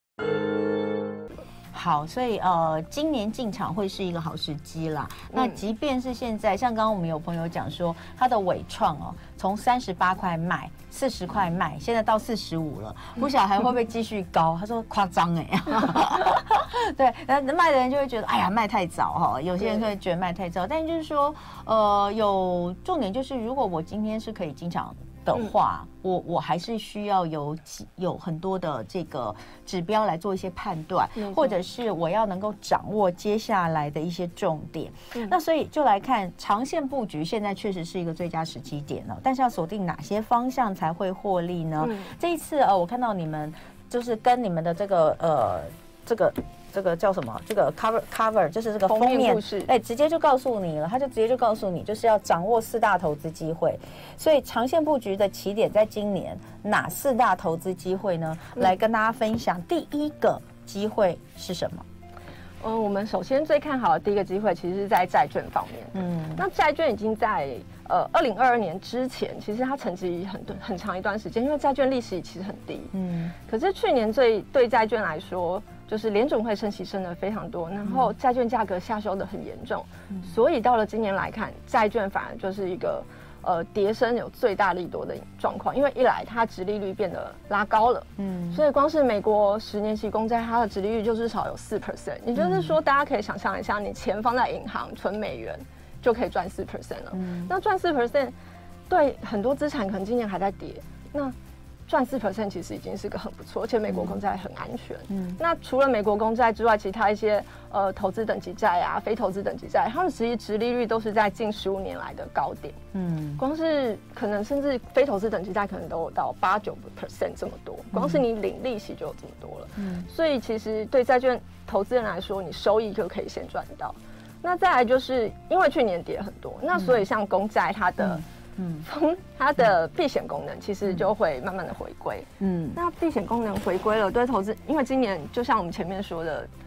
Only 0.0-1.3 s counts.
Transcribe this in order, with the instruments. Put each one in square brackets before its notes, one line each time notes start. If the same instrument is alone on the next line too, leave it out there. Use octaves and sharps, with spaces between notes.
[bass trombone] G#2 [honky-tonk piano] D#3 F6 [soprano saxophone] A4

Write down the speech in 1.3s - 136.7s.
了。好，所以呃，今年进场会是一个好时机啦。嗯、那即便是现在，像刚刚我们有朋友讲说，他的伟创哦，从三十八块卖，四十块卖，现在到四十五了，不晓得还会不会继续高？他说夸张哎，对，那卖的人就会觉得，哎呀，卖太早哈。有些人会觉得卖太早，但就是说，呃，有重点就是，如果我今天是可以进场。的话，我我还是需要有几有很多的这个指标来做一些判断，或者是我要能够掌握接下来的一些重点。那所以就来看长线布局，现在确实是一个最佳时机点了。但是要锁定哪些方向才会获利呢？这一次呃，我看到你们就是跟你们的这个呃这个。这个叫什么？这个 cover cover 就是这个封面，哎，直接就告诉你了，他就直接就告诉你，就是要掌握四大投资机会。所以长线布局的起点在今年，哪四大投资机会呢？来跟大家分享。第一个机会是什么？嗯，我们首先最看好的第一个机会，其实是在债券方面。嗯，那债券已经在呃二零二二年之前，其实它沉寂很很长一段时间，因为债券利息其实很低。嗯，可是去年最对债券来说，就是联准会升息升的非常多，然后债券价格下修的很严重，嗯，所以到了今年来看，债券反而就是一个。呃，跌升有最大利多的状况，因为一来它殖利率变得拉高了，嗯，所以光是美国十年期公债，它的殖利率就至少有四 percent，也就是说，大家可以想象一下，你钱放在银行存美元 就可以赚四 percent 了，嗯，那赚四 percent 对很多资产可能今年还在跌，那。赚四 percent 其实已经是个很不错，而且美国公债很安全。嗯，那除了美国公债之外，其他一些呃投资等级债啊、非投资等级债，它们实际殖利率都是在近十五年来的高点。嗯，光是可能甚至非投资等级债可能都有到八九 percent 这么多，光是你领利息就有这么多了。嗯，所以其实对债券投资人来说，你收益就可以先赚到。那再来就是因为去年跌很多，那所以像公债它的。嗯，从它的避险功能其实就会慢慢的回归。嗯，那避险功能回归了，对投资，因为今年就像我们前面说的，